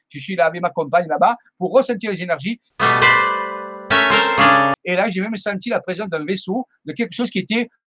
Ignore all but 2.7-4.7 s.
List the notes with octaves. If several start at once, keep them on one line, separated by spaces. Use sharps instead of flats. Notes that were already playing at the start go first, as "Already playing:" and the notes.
B2 G3 A3 B3
B4 C5 D5
A3 C#4 A#4 E5
C4 A4 A#4 C5
C#3 C#4 D4